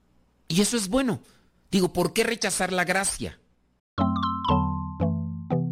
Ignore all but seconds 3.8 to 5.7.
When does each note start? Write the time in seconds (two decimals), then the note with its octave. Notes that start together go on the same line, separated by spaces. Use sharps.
3.98 F#2 F#3 A3 C4 C6 E6
4.16 D6
4.23 C6 E6
4.44 B5
4.48 E2 D3 F#3 B3 A5 C6
5.00 F#2 E3 A3
5.50 C3 E3 B3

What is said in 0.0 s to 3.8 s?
Y eso es bueno. Digo, ¿por qué rechazar la gracia?